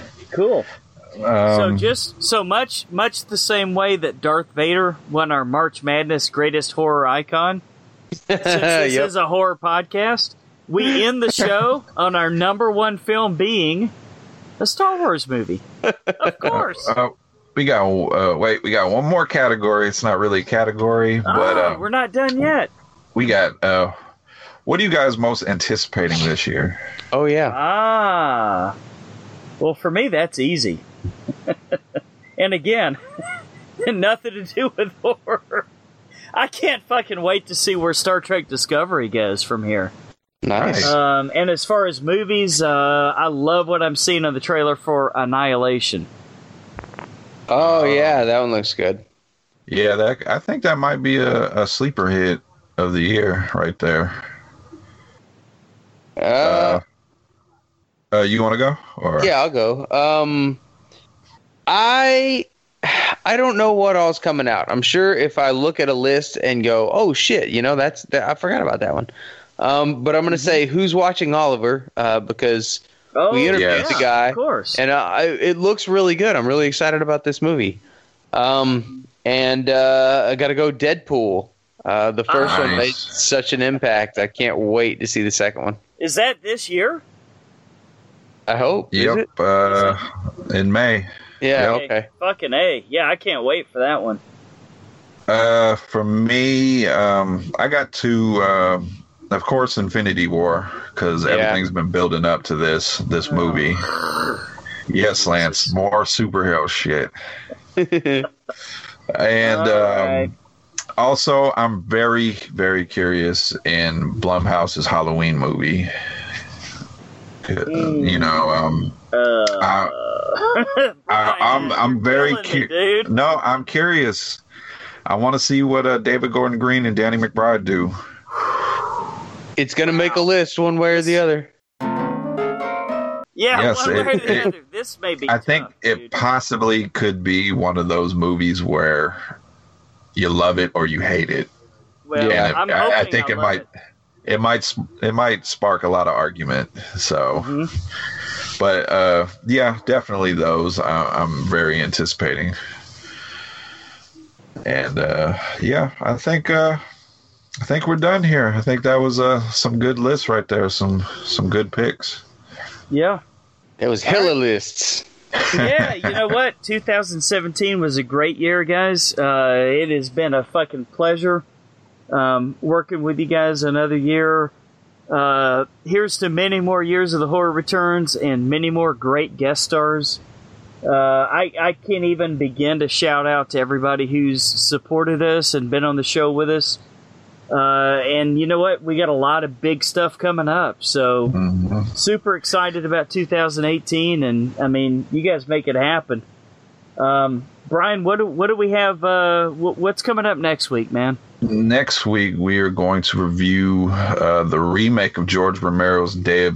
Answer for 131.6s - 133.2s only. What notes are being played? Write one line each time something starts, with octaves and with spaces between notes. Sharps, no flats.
C3 F3 A3
D#3 B3 C#4
D4
G#4 A4 E5 F5
A#4 C5 C#5 F5
B3 D#5 E5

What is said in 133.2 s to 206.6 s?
Yeah, Yes, one way or the it- other. This may be. I think tough, it dude. possibly could be one of those movies where you love it or you hate it. Well, Yeah, I'm I, hoping I think I it love might. It might it might spark a lot of argument. So, Mhm. but uh, yeah, definitely those I, I'm very anticipating. And uh, yeah, I think uh, I think we're done here. I think that was uh, some good lists right there. Some some good picks. Yeah. It was hella lists. yeah, you know what? 2017 was a great year, guys. Uh, it has been a fucking pleasure um, working with you guys another year. Uh, here's to many more years of the horror returns and many more great guest stars. Uh, I, I can't even begin to shout out to everybody who's supported us and been on the show with us. Uh, and you know what? We got a lot of big stuff coming up. So Mhm. super excited about 2018. And I mean, you guys make it happen. Um, Brian, what do, what do we have? Uh, wh- what's coming up next week, man? Next week, we are going to review uh, the remake of George Romero's Day of